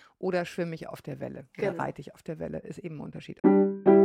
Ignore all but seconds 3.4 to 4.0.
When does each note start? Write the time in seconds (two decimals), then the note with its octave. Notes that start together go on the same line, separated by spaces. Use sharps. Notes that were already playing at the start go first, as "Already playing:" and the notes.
3.44 G3 D4 G4
3.86 G3 E4 G4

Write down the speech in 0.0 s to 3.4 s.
oder schwimme ich auf der Welle genau. oder reite ich auf der Welle, ist eben ein Unterschied.